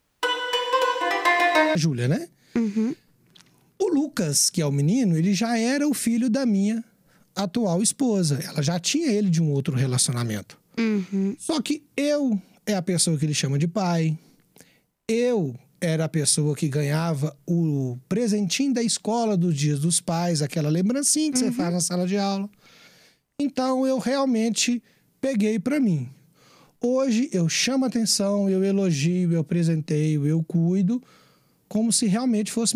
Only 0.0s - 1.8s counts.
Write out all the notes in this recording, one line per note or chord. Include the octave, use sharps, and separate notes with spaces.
B4
B4
C5
B4
F4
G4
F4
F4
D#4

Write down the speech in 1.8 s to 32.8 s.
Júlia, né? uhum. O Lucas, que é o menino, ele já era o filho da minha atual esposa. Ela já tinha ele de um outro relacionamento. Uhum. Só que eu é a pessoa que ele chama de pai. Eu era a pessoa que ganhava o presentinho da escola dos dias dos pais, aquela lembrancinha que você faz na sala de aula. Então eu realmente peguei para mim. Hoje eu chamo atenção, eu elogio, eu presenteio, eu cuido, como se realmente fosse